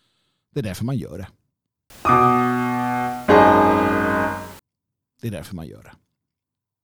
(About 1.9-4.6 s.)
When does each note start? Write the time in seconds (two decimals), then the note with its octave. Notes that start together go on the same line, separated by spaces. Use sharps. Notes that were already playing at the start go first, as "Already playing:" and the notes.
2.05 B2 D6 D#6
3.28 G#1 F#2 D#4 G#4 D#5 A5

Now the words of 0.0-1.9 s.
Det är därför man gör det.